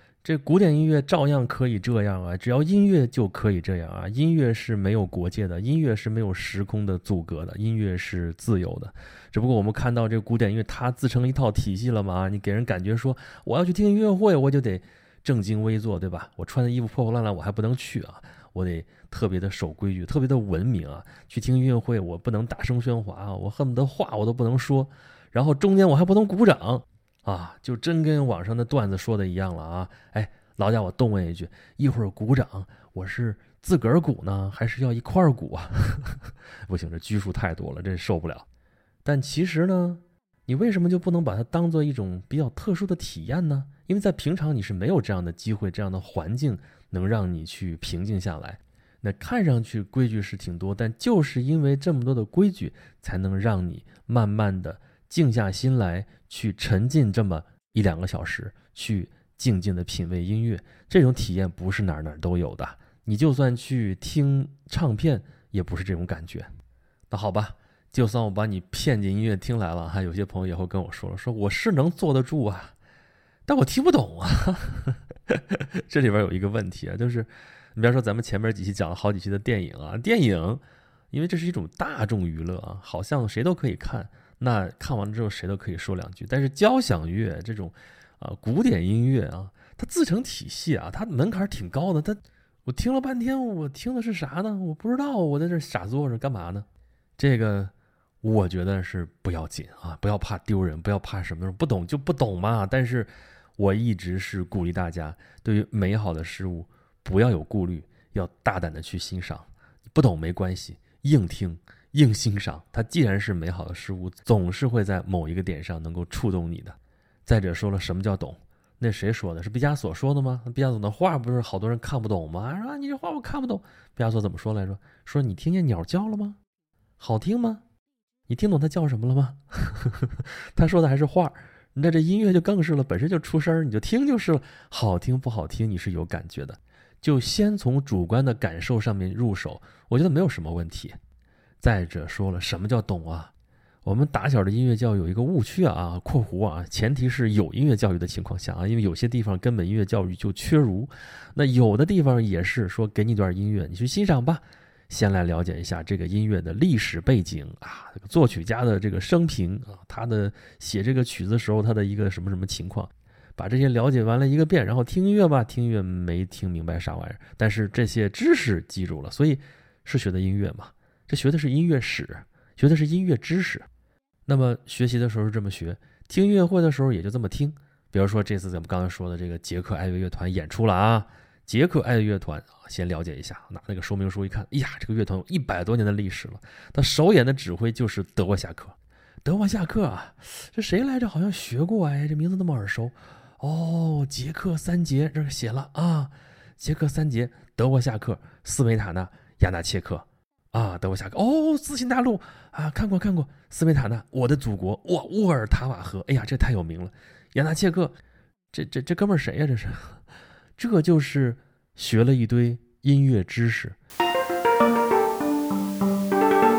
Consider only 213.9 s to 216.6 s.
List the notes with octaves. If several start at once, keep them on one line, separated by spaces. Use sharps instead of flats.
F4 A#5
C5
F4
A#4
A#3 D5
A#4
G4 A4
D4
G3
G3
D4 G4
A4
G4
A#3 A4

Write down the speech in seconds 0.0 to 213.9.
这古典音乐照样可以这样啊，只要音乐就可以这样啊！音乐是没有国界的，音乐是没有时空的阻隔的，音乐是自由的。只不过我们看到这古典音乐，它自成一套体系了嘛？你给人感觉说，我要去听音乐会，我就得。正襟危坐，对吧？我穿的衣服破破烂烂，我还不能去啊！我得特别的守规矩，特别的文明啊！去听音乐会，我不能大声喧哗啊！我恨不得话我都不能说，然后中间我还不能鼓掌啊！就真跟网上的段子说的一样了啊！哎，老贾，我动问一句，一会儿鼓掌，我是自个儿鼓呢，还是要一块儿鼓啊？不行，这拘束太多了，真受不了。但其实呢，你为什么就不能把它当做一种比较特殊的体验呢？因为在平常你是没有这样的机会、这样的环境能让你去平静下来。那看上去规矩是挺多，但就是因为这么多的规矩，才能让你慢慢的静下心来，去沉浸这么一两个小时，去静静的品味音乐。这种体验不是哪儿哪儿都有的。你就算去听唱片，也不是这种感觉。那好吧，就算我把你骗进音乐厅来了，哈，有些朋友也会跟我说了，说我是能坐得住啊。但我听不懂啊，这里边有一个问题啊，就是你比方说咱们前面几期讲了好几期的电影啊，电影，因为这是一种大众娱乐啊，好像谁都可以看，那看完了之后谁都可以说两句。但是交响乐这种啊古典音乐啊，它自成体系啊，它门槛挺高的。它我听了半天，我听的是啥呢？我不知道，我在这傻坐着干嘛呢？这个。我觉得是不要紧啊，不要怕丢人，不要怕什么，不懂就不懂嘛。但是，我一直是鼓励大家，对于美好的事物不要有顾虑，要大胆的去欣赏。不懂没关系，硬听硬欣赏。它既然是美好的事物，总是会在某一个点上能够触动你的。再者说了，什么叫懂？那谁说的？是毕加索说的吗？毕加索的画不是好多人看不懂吗？说你这画我看不懂。毕加索怎么说来着？说你听见鸟叫了吗？好听吗？你听懂他叫什么了吗？他说的还是话，那这音乐就更是了，本身就出声你就听就是了，好听不好听你是有感觉的，就先从主观的感受上面入手，我觉得没有什么问题。再者说了，什么叫懂啊？我们打小的音乐教育有一个误区啊（括弧啊），前提是有音乐教育的情况下啊，因为有些地方根本音乐教育就缺如，那有的地方也是说给你段音乐，你去欣赏吧。先来了解一下这个音乐的历史背景啊，作曲家的这个生平啊，他的写这个曲子时候他的一个什么什么情况，把这些了解完了一个遍，然后听音乐吧，听音乐没听明白啥玩意儿，但是这些知识记住了，所以是学的音乐嘛，这学的是音乐史，学的是音乐知识。那么学习的时候是这么学，听音乐会的时候也就这么听。比如说这次咱们刚才说的这个捷克爱乐乐团演出了啊。捷克爱乐乐团啊，先了解一下，拿那个说明书一看，哎呀，这个乐团有一百多年的历史了。他首演的指挥就是德沃夏克，德沃夏克啊，这谁来着？好像学过哎，这名字那么耳熟。哦，捷克三杰这写了啊，捷克三杰，德沃夏克、斯维塔纳、亚纳切克啊，德沃夏克。哦，自信大陆啊，看过看过，斯维塔纳，我的祖国，哇，沃尔塔瓦河，哎呀，这太有名了。亚纳切克，这这这哥们儿谁呀？这是。这就是学了一堆音乐知识、